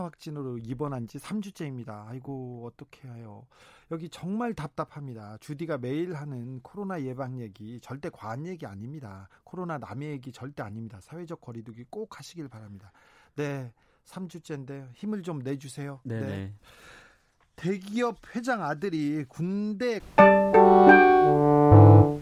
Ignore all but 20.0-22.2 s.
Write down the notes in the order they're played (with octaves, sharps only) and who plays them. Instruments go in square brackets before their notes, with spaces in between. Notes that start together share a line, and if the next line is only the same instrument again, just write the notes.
[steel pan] G3 D5 A5
[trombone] G3 [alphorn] F#4 [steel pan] A4
[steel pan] D4 G4 G5
[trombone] D3
[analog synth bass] G#2 [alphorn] E3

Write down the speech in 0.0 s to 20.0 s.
확진으로 입원한 지 3주째입니다. 아이고 어떻게 해요. 여기 정말 답답합니다. 주디가 매일 하는 코로나 예방 얘기 절대 과한 얘기 아닙니다. 코로나 남의 얘기 절대 아닙니다. 사회적 거리두기 꼭 하시길 바랍니다. 네. 3주째인데 힘을 좀 내주세요. 네네. 네. 대기업 회장 아들이 군대에